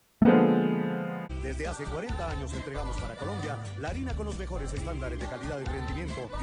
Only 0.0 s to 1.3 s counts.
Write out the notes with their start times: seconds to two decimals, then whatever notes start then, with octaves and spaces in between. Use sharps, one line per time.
0.22 A3
0.25 D3 F3 G#3 A#3 B3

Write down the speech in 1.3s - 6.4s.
Desde hace 40 años entregamos para Colombia la harina con los mejores estándares de calidad y rendimiento